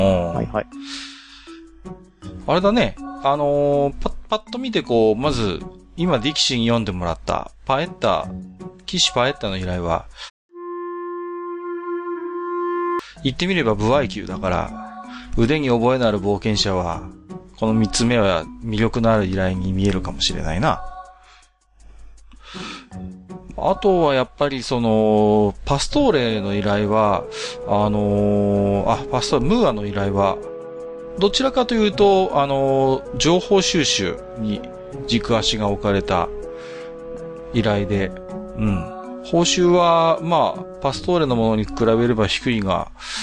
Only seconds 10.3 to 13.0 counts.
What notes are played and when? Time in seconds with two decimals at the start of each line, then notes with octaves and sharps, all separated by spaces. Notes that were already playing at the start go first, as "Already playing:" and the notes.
10.52 F4
12.16 E4
12.22 F4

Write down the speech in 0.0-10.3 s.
はいはい。あれだね。あのーパッ、パッと見てこう、まず、今ディキシーに読んでもらった、パエッタ、騎士パエッタの依頼は、